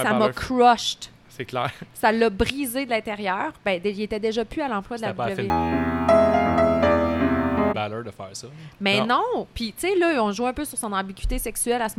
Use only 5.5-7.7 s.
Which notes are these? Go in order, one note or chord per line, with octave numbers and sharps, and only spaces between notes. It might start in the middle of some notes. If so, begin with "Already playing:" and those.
Already playing: E2 G#5
C3
G#3 E5
F5
E2
E5
E2 D5
C3
G#3